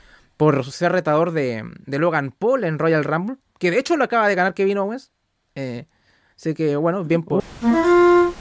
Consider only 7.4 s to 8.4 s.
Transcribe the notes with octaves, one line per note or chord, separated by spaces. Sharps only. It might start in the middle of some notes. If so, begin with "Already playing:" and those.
A#3
E4
F4